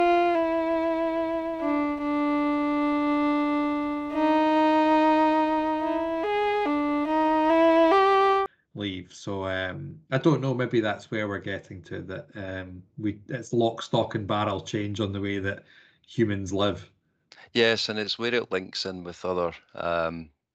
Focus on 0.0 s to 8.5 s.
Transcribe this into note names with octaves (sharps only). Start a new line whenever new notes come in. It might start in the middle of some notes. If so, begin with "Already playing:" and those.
Already playing: F4
E4
D4
D4
D#4
E4
G#4
D4
D#4
E4
G4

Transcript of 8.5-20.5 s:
leave. So um, I don't know. Maybe that's where we're getting to. That um, we it's lock, stock, and barrel change on the way that humans live. Yes, and it's where it links in with other um,